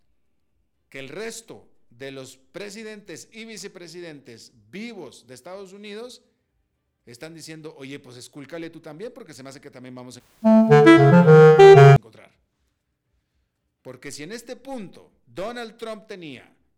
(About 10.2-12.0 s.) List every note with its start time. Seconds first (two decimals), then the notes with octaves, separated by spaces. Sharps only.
10.45 A3
10.70 D3
10.86 E4
10.98 C#3
11.11 F3
11.26 D#3
11.59 G4
11.75 C#3